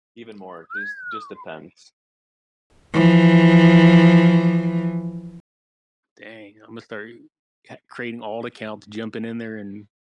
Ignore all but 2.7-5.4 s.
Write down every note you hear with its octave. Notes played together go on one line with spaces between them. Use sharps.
E3 F3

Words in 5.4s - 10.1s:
Dang, I'm gonna start creating alt accounts, jumping in there and